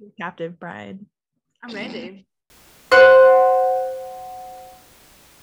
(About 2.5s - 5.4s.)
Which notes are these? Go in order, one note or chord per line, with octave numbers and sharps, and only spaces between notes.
C5 F#5 F#6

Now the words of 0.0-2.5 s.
Captive bride. I'm ready.